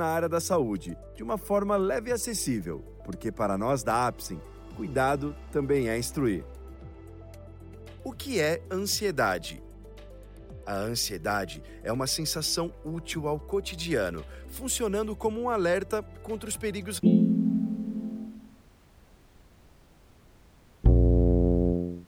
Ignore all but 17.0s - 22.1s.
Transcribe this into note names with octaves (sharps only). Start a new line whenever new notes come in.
F3 G#3 A3 C4
A#1 F2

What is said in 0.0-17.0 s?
na área da saúde, de uma forma leve e acessível, porque para nós da Apsen, cuidado também é instruir. O que é ansiedade? A ansiedade é uma sensação útil ao cotidiano, funcionando como um alerta contra os perigos